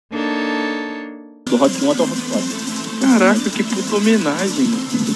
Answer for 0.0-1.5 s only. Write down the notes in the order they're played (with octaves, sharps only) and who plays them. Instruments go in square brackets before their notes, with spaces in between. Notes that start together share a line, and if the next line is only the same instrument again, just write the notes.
[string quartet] A#3 D4 D#4 A4 C#5